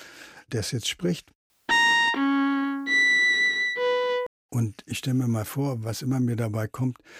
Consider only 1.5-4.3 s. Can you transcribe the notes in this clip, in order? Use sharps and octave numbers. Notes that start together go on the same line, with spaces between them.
A#5
C#4
B6
B4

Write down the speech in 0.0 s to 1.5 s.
der es jetzt spricht.